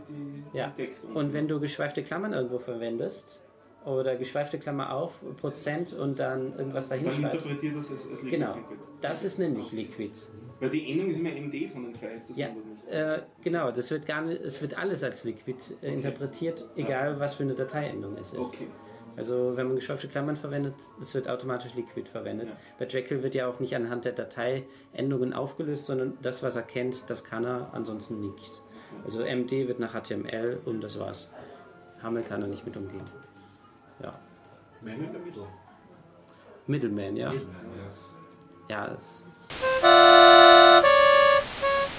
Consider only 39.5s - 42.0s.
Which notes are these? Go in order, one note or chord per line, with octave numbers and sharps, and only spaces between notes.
C5
F4 D5 E5 F#5
C#5 D5
C#5